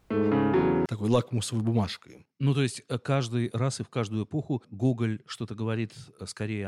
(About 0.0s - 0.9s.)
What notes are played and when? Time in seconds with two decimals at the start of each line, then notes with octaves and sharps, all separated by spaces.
0.10 G#2 A3
0.32 C#3
0.53 E2 F#3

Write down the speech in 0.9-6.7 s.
такой лакмусовой бумажкой. Ну, то есть э, каждый раз и в каждую эпоху Гоголь что-то говорит э, скорее